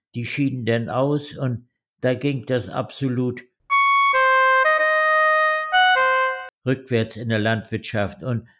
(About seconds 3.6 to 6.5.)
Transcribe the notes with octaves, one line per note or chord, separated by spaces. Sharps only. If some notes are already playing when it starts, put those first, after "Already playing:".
C#6
C5
D#5
D#5
F#5
C5